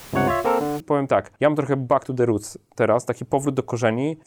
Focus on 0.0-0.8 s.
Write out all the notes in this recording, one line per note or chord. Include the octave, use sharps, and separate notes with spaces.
C#2 G2 C3 C#5 F#5
F4 C#5 E5
A#3 C4 A4 A#4
D3